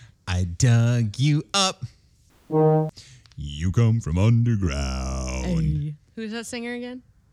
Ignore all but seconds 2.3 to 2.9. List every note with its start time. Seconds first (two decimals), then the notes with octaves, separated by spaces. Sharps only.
2.52 D#3